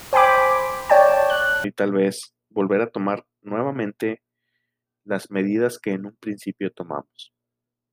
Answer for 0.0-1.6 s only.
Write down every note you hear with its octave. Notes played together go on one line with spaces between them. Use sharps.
C5 G5 G#5 B5 D6
C#5 D5 G5 A5
F#6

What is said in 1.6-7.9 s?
y tal vez volver a tomar nuevamente las medidas que en un principio tomamos